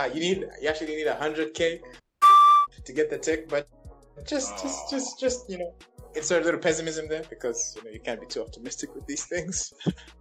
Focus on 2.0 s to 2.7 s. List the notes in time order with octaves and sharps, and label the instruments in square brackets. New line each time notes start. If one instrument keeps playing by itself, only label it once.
[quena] D6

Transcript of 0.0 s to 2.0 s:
You need you actually need hundred k